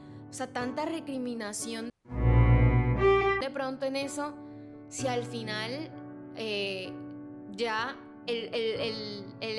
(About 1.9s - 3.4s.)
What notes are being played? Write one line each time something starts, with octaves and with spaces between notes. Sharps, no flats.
A#1 B2
G4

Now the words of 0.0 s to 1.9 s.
O sea, tanta recriminación